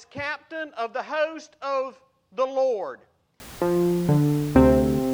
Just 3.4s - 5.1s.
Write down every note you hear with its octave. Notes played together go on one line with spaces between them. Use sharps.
F3
D3
D2 C3 C4